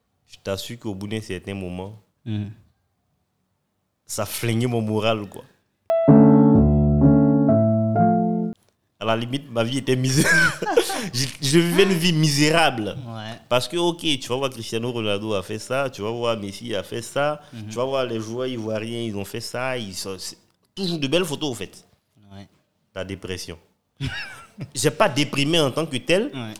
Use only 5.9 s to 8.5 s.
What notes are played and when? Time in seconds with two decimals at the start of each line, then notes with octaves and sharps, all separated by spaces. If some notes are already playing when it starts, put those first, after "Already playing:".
Already playing: E5
6.08 D3 A3 C#4
6.54 D2
7.01 D3 A3 C#4
7.48 A2 E5
7.95 F3 A3 F5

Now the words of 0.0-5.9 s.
je t'assure qu'au bout d'un certain moment, Mhm. ça flinguait mon moral, quoi.